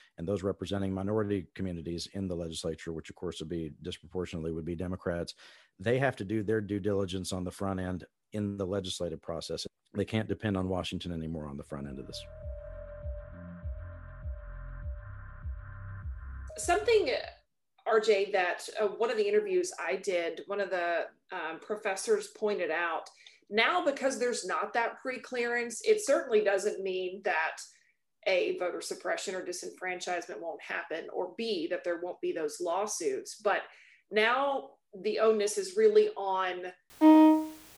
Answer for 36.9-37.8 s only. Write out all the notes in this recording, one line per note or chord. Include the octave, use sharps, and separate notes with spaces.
D#4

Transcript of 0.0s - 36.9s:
and those representing minority communities in the legislature, which of course would be disproportionately would be Democrats, they have to do their due diligence on the front end in the legislative process. They can't depend on Washington anymore on the front end of this. Something RJ, that uh, one of the interviews I did, one of the um, professors pointed out now because there's not that pre clearance, it certainly doesn't mean that A, voter suppression or disenfranchisement won't happen, or B, that there won't be those lawsuits. But now the onus is really on